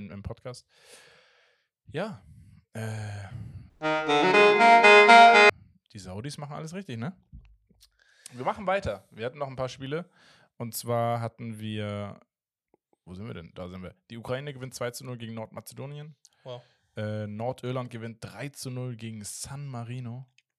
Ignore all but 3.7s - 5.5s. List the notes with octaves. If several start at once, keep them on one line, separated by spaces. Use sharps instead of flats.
D#3
D3
F#3
G#3
A#3
G#3
A#3
G#3